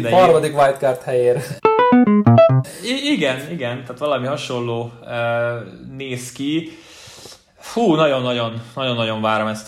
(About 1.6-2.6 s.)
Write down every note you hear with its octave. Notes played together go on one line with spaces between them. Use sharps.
A4
B4
B3
G#3
A#2
E5
C3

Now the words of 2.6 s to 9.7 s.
I- igen, igen, tehát valami hasonló uh, néz ki. Fú, nagyon-nagyon, nagyon-nagyon várom ezt